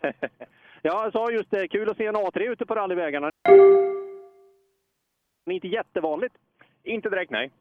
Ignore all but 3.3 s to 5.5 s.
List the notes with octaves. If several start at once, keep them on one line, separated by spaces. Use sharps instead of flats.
G4 F5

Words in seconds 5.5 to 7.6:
Det är inte jättevanligt. Inte direkt, nej.